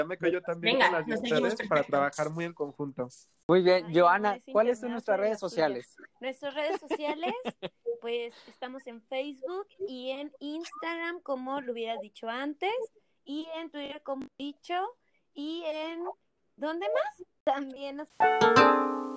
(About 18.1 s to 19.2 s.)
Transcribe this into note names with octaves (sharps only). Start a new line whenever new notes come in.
A4 F#5 A5
A#3 A4
C4 D4 G#4 A5 D#6 E6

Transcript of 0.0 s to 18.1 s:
me quedo también con las de ustedes para trabajar muy en conjunto. Muy bien, Joana, ¿cuáles son nuestras redes sociales? Nuestras redes sociales, pues estamos en Facebook y en Instagram, como lo hubieras dicho antes, y en Twitter, como dicho, y en ¿Dónde más? También nos